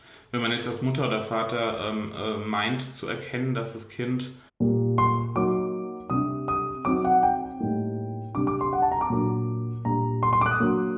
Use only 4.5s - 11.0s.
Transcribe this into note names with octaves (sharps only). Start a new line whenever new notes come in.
A#2 G3 A#3
C6
F#3 A#3 D#4 D6
C3 G3 D4 D#6
D#6
F#3 C4 D#4 D6
F#5
G5
A2 G3 A#3 D#4
C3 G3 D4 D6
D6
C6
F#5
A5
A#5
D6
A#2 F#3 A#3 D4
A#2 G3 D4 A#5
C6
C6
D6
F#6
D#6
F#3 A#3 D4